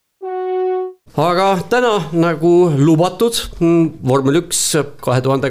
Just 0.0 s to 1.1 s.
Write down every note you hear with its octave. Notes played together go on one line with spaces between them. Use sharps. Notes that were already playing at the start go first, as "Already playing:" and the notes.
F#4